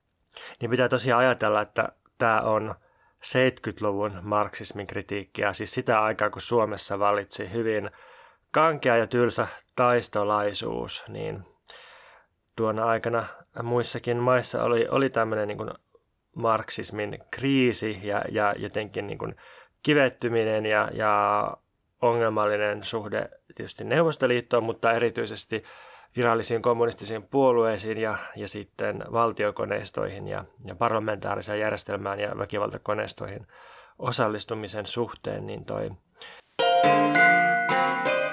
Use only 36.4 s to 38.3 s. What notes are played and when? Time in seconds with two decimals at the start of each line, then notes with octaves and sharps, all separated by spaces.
36.59 A#4 C5 F5 A#5 G7
36.83 D3 G#3 A#3
37.15 F3 A#3 F5 F#6 B6 C7
37.69 F#3 A#3 C4 B5
38.05 C5 D5 D#5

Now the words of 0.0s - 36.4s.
niin pitää tosiaan ajatella, että tämä on 70-luvun marksismin kritiikkiä, siis sitä aikaa, kun Suomessa valitsi hyvin kankea ja tylsä taistolaisuus, niin tuona aikana muissakin maissa oli, oli tämmöinen niin marksismin kriisi ja, ja jotenkin niin kivettyminen ja, ja ongelmallinen suhde tietysti Neuvostoliittoon, mutta erityisesti virallisiin kommunistisiin puolueisiin ja, ja sitten valtiokoneistoihin ja, ja parlamentaariseen järjestelmään ja väkivaltakoneistoihin osallistumisen suhteen, niin toi,